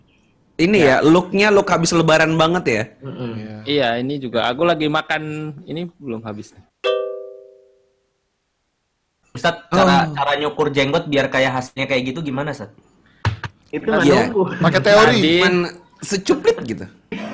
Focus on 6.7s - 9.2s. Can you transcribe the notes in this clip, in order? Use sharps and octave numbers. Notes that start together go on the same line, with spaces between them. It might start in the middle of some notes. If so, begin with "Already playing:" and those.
G4 B4 C5 D#5 D6 G7